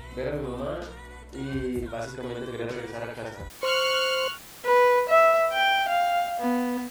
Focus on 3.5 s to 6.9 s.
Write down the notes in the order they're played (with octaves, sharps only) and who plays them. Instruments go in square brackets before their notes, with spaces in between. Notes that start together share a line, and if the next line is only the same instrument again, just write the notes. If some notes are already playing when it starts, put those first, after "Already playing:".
[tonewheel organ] C5 [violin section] C#6 F6 F#6
[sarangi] B4
E5
G5
F5
B3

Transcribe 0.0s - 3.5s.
ver a mi mamá y básicamente querer regresar a casa